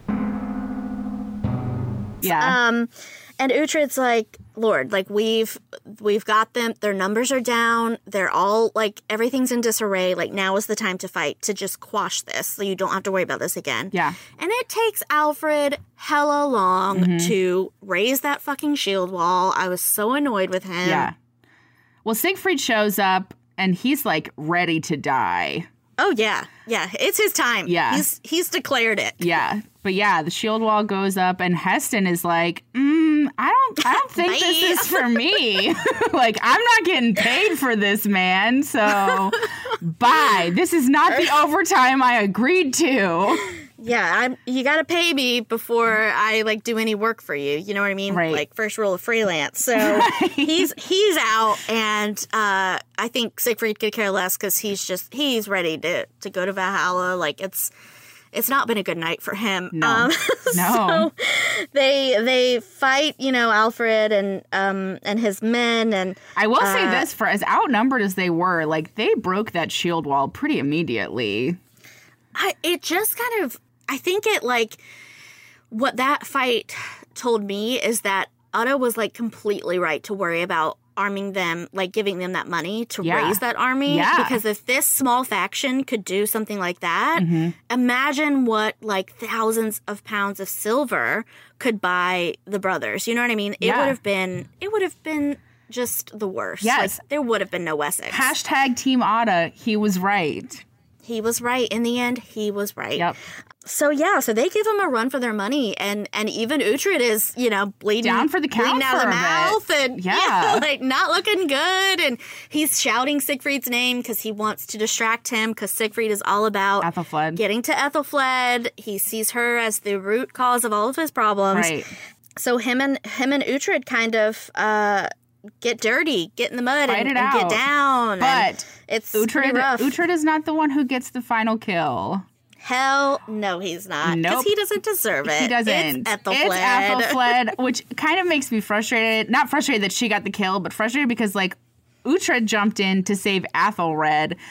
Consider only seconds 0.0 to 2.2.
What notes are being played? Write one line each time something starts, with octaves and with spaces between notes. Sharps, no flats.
G#3 B3 C4
G2 B2 G#3